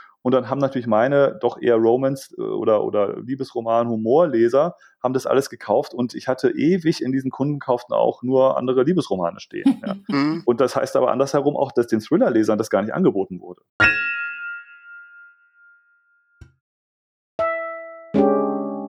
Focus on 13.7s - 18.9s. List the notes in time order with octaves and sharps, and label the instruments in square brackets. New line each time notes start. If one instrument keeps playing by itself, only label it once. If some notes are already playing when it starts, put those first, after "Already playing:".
[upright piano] F6 G#6 A#6 D#7 E7
[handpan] E5
G#3 C#4 D4 G4